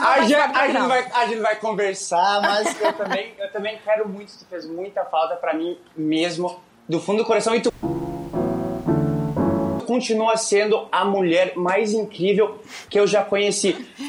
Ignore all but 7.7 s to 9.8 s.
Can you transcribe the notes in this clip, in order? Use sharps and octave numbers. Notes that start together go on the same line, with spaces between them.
C#2 C#3 E3
A1 A2 F#3 B3
E2 D3 A3 C#4
G1 F#2 E3 A3 C#4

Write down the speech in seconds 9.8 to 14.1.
continua sendo a mulher mais incrível que eu já conheci.